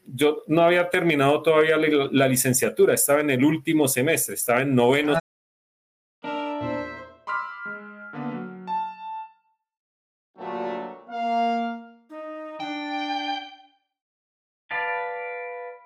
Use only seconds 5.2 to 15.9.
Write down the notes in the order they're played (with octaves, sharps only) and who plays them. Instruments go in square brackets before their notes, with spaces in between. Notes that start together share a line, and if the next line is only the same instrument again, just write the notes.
[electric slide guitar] D4 [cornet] A#4 [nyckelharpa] E5
[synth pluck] E2 A#2 [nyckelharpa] C5 [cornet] E5
[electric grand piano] B5 C6 D6 E6 F6 B6
G#3
D3 A#3 B3 B4
F#3
A5
[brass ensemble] D2 G2 A#2 F#3 A3
A#3 F5
[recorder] D#4
[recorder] D4 [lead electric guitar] G5
[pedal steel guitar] B4 D5 F5 A5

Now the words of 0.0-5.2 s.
Yo no había terminado todavía la, licenciatura, estaba en el último semestre, estaba en noveno